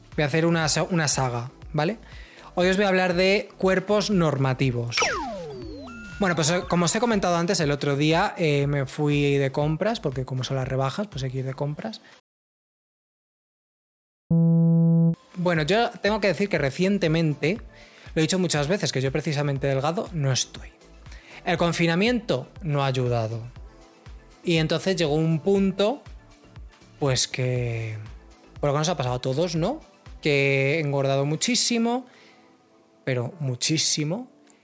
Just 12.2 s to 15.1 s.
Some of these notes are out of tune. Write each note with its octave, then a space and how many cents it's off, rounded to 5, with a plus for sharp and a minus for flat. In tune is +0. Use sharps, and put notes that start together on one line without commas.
E3 +10